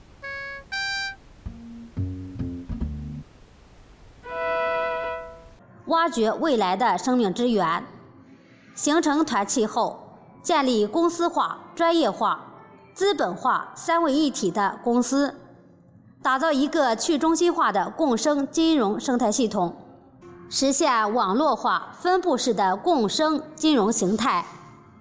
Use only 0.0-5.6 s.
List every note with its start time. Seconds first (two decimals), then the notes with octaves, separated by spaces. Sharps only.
0.23 C#5
0.72 G5
1.46 A#3
1.97 F#2
2.39 F2
2.69 A#3 B3
2.81 D2 B3
4.29 B4 E5